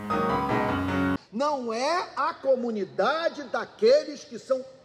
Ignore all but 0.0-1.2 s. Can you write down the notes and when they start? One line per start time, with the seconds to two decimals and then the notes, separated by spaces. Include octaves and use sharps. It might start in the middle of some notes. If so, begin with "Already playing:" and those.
Already playing: G#2
0.10 D#3 F#3 A#3 D#6
0.29 C#2 B5
0.49 B2 G#3 D#4
0.68 F#2
0.88 C#3 F#3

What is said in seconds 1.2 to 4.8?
não é a comunidade daqueles que são